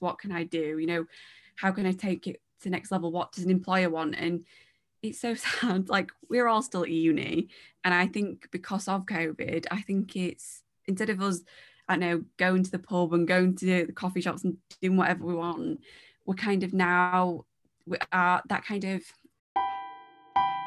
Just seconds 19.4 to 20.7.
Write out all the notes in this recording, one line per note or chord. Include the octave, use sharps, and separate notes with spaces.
G5 B5
G5 B5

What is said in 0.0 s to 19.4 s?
What can I do? You know, how can I take it to next level? What does an employer want? And it's so sad. Like we're all still at uni. And I think because of COVID, I think it's instead of us, I know, going to the pub and going to the coffee shops and doing whatever we want, we're kind of now are that kind of